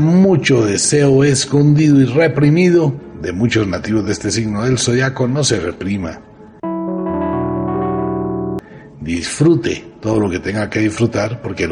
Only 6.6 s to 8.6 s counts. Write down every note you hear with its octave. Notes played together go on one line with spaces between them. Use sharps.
F#3 E4
F#3
F#4
E4
E2 D4
E4
B2 F#4
F#3
F#4
G4
F#3 F#4
E4